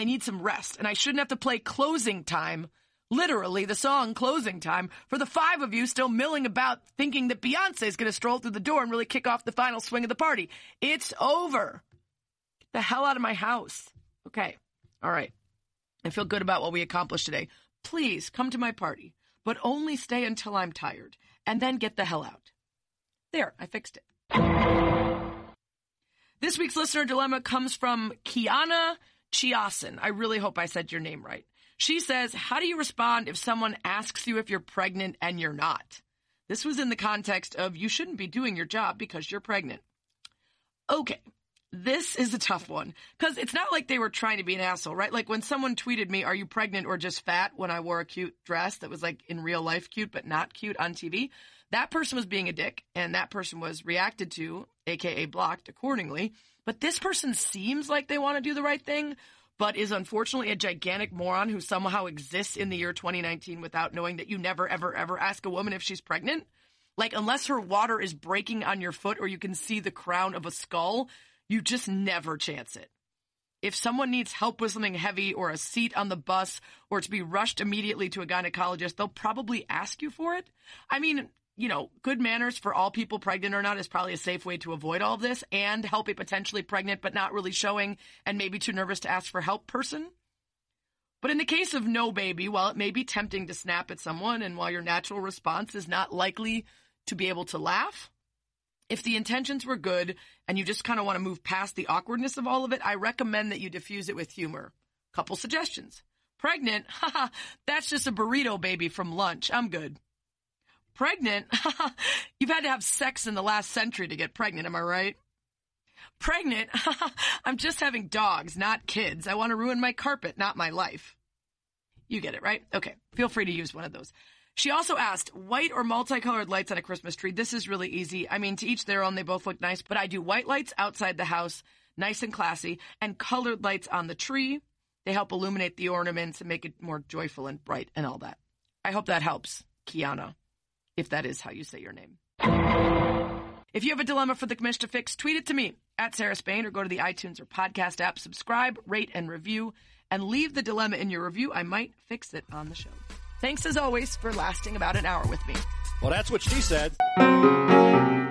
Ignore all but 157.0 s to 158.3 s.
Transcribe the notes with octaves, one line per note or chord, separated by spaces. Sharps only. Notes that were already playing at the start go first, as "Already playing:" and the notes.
Already playing: F#5
F#3 C4
C#3
F#3 A#3 C#4
C3